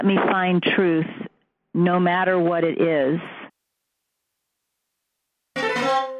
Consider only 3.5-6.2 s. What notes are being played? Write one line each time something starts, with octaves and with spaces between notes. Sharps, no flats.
B3
A4
B4
A#3
C4